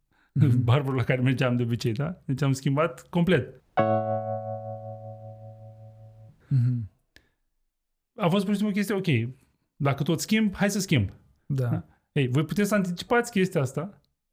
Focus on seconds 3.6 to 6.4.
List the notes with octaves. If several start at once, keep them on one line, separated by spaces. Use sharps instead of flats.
A2 C#5 E5 F#5